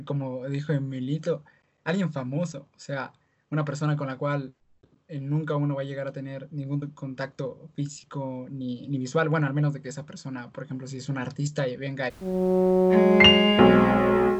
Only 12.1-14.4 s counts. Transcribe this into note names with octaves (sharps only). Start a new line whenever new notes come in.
F#3
G#3
C7 F7
B1 C4